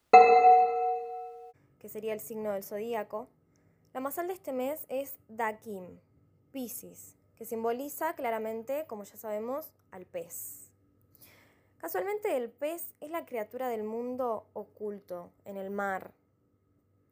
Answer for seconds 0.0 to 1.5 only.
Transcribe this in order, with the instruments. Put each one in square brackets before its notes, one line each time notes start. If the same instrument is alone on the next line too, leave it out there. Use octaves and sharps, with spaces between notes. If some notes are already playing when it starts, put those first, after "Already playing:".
[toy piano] A#4 F#5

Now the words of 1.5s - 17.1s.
que sería el signo del zodíaco. La masal de este mes es Dakim, Pisces, que simboliza claramente, como ya sabemos, al pez. Casualmente el pez es la criatura del mundo oculto, en el mar.